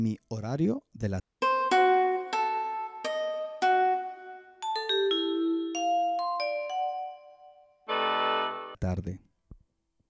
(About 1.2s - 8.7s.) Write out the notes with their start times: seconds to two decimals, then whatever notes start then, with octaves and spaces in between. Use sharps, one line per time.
1.42 C5
1.71 F#4
2.33 A4
3.04 D#5
3.62 F#4
4.62 A5
4.76 A4
4.89 G4
5.11 E4
5.75 F5
6.19 C6
6.40 D5
6.70 F#5
7.89 C3 A3 D#4 A4 B4 D5